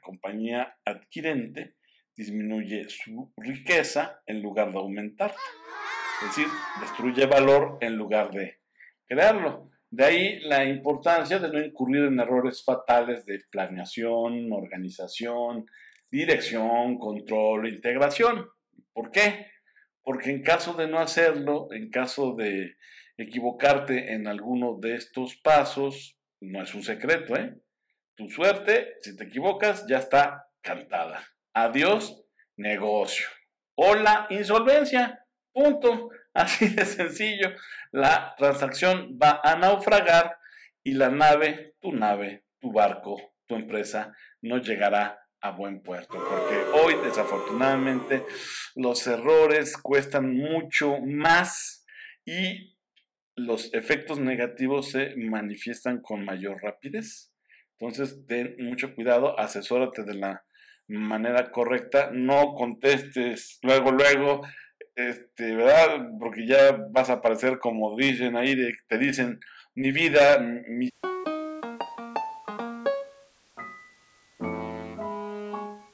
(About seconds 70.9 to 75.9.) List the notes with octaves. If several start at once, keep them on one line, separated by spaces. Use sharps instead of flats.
F#4
D#4
A#3
A#5
A#3
A5
G#3
A#3
C#5
D#6 B6
F2 A2 D6 C#7
G#3 E5 B5
G#5 C#6